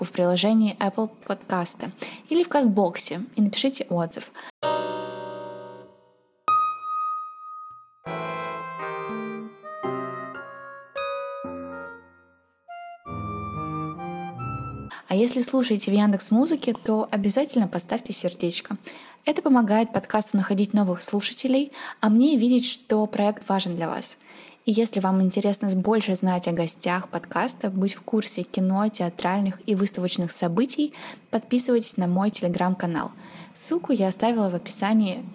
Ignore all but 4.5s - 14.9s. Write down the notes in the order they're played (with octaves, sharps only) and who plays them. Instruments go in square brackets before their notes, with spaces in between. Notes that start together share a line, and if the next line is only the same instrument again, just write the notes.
[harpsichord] B1 G3 D4 D#4
[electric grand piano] D#6
[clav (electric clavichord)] F#2 A2 [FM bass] E3 [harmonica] B4 E5 G5 [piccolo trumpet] C5
[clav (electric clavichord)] D#3 D#4 [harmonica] G4
[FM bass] A3
[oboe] D#5
[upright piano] C3 F#3 G4 [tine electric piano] C6
[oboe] C#5 [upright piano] F6
[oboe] B4 [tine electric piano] C#5 D#6
[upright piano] F2
[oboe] A#4
[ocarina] F5
[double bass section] E2 G#2 [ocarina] D6
[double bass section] D#3
[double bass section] F3 [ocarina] G5
[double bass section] C#2 G#2 B2 [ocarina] E6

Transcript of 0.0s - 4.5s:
в приложении Apple Podcasts или в Кастбоксе и напишите отзыв.